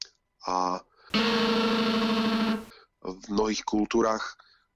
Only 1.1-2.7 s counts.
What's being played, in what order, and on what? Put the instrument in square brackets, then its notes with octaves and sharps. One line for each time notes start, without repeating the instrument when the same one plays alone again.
[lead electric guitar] A3 A#3